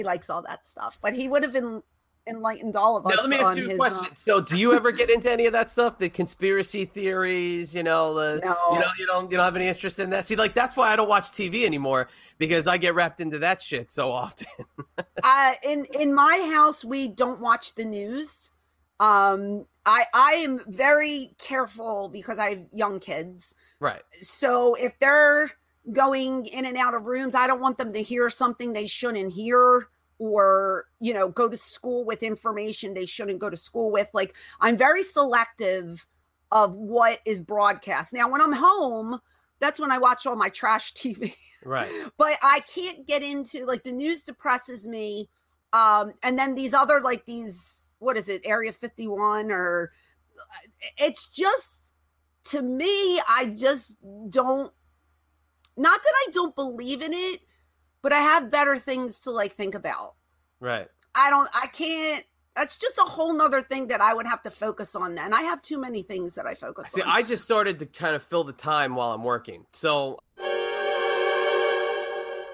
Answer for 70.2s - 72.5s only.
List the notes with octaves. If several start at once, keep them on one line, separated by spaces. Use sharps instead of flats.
F#4 G#4 A#4 C#5 D5 G5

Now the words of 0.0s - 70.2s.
likes all that stuff. But he would have been enlightened all of us. Now, let me ask you a question. uh, so, do you ever get into any of that stuff? The conspiracy theories, you know, the No. you know, you don't you don't have any interest in that. See, like that's why I don't watch TV anymore because I get wrapped into that shit so often. uh, in in my house we don't watch the news um i i am very careful because i have young kids right. so if they're going in and out of rooms i don't want them to hear something they shouldn't hear or you know go to school with information they shouldn't go to school with like i'm very selective of what is broadcast now when i'm home that's when i watch all my trash tv Right. but I can't get into like the news depresses me. Um, and then these other like these what is it, Area 51 or it's just to me, I just don't not that I don't believe in it, but I have better things to like think about. Right. I don't I can't that's just a whole nother thing that I would have to focus on. And I have too many things that I focus See, on. See, I just started to kind of fill the time while I'm working. So